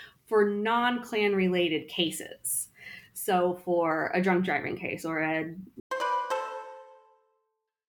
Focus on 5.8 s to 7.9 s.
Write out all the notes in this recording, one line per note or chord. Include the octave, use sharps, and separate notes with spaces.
C5
B4 D5
A4 C5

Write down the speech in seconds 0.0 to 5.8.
for non Klan related cases. So, for a drunk driving case or a